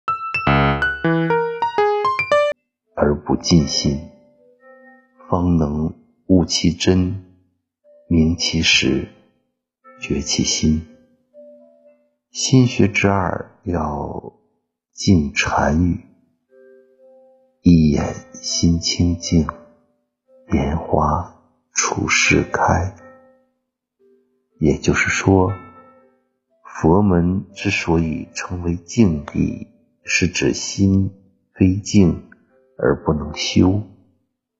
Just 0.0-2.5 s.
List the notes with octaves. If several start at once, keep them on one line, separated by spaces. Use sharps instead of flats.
E6
E7
C#2
F#6
E3
A#4
A#5
G#4
C6
D7
D5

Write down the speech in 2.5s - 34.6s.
而不尽心，方能。悟其真，明其实，觉其心。心学之二要静禅语，一眼心清净，莲花处世开。也就是说，佛门之所以称为静地，是指心非静而不能修。